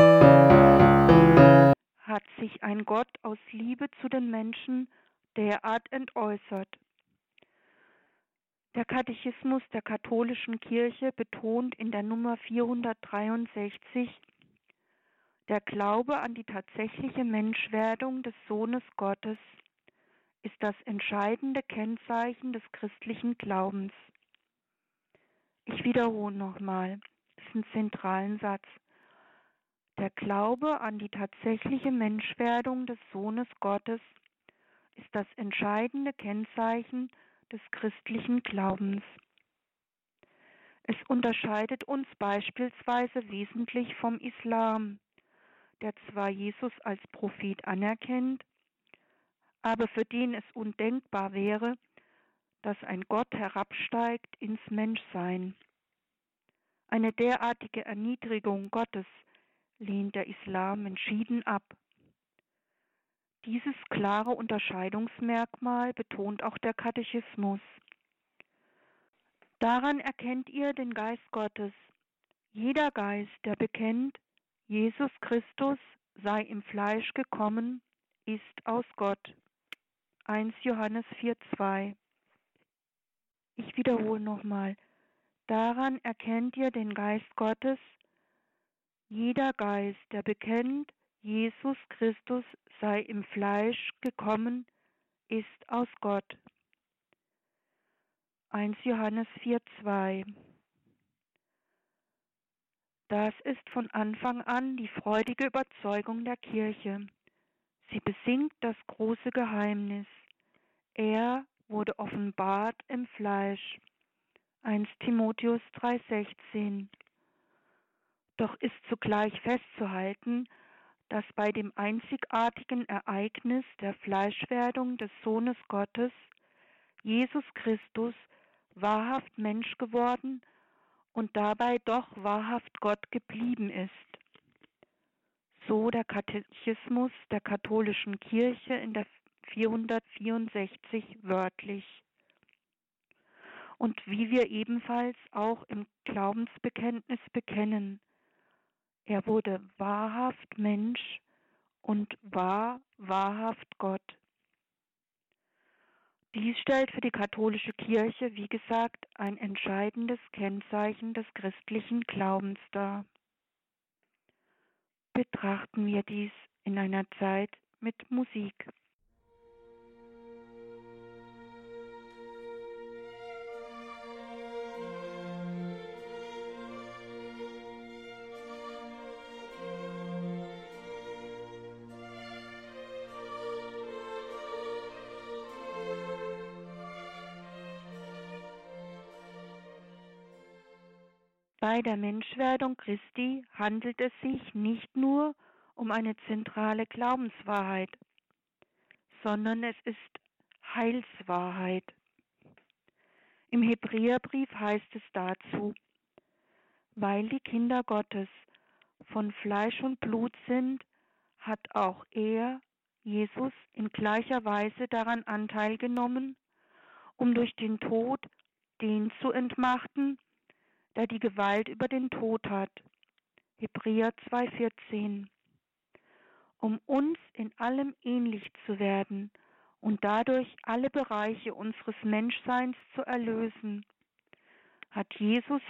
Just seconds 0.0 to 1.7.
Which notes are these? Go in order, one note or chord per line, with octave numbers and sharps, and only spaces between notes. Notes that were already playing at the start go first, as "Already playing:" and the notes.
Already playing: E3 D5
C#3
C#2
C#2
E3
C#3